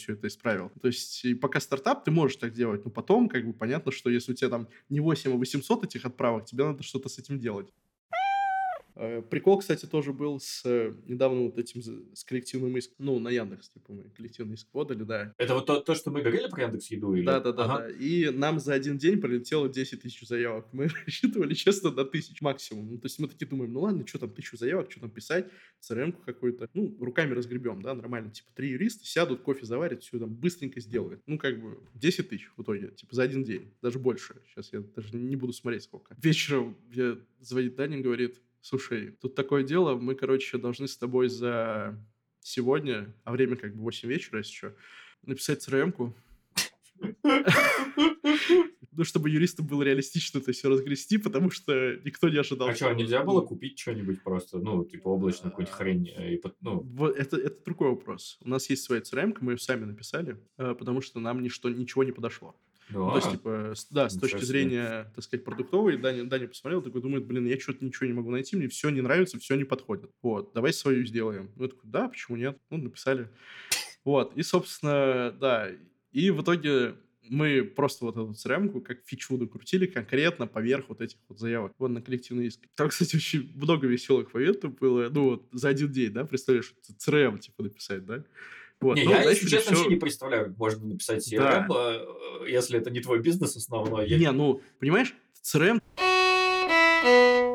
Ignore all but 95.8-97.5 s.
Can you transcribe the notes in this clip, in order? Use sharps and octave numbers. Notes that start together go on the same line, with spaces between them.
F#4
E4
B3